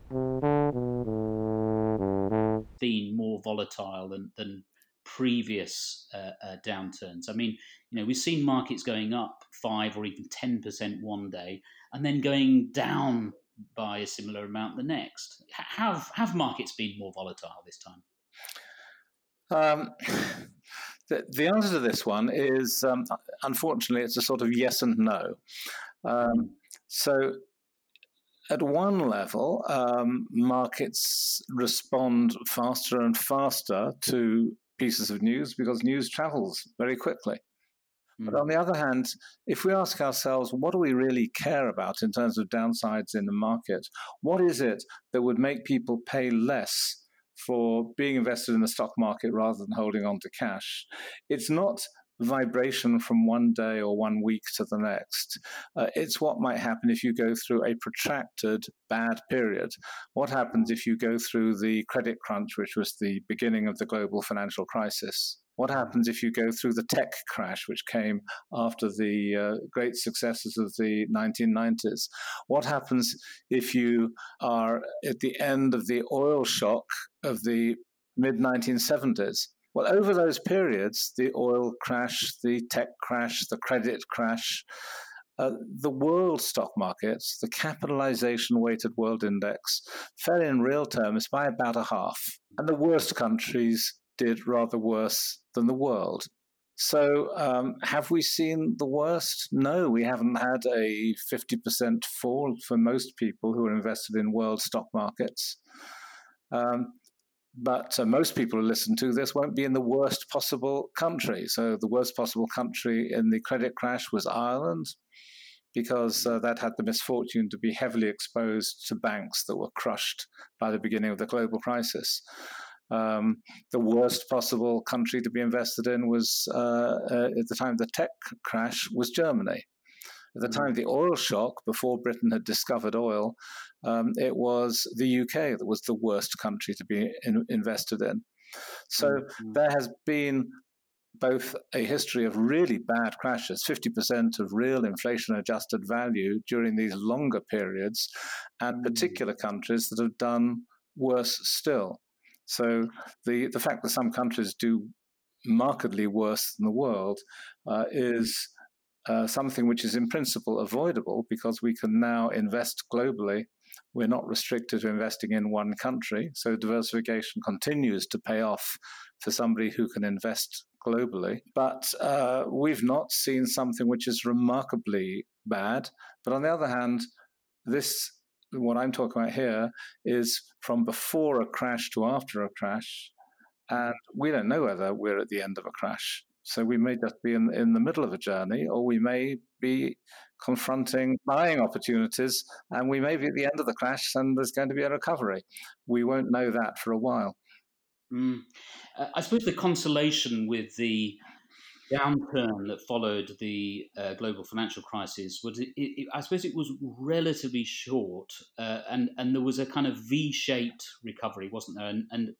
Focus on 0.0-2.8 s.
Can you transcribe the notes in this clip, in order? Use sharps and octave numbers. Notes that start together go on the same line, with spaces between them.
C3
D3
B2
A2
G2
A2